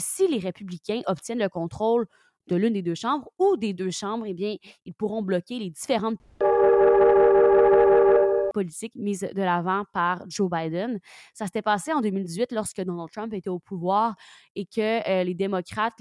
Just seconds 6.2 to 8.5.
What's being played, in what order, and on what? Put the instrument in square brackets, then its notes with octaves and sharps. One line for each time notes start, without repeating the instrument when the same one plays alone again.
[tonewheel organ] G4 A#4 D5 G#5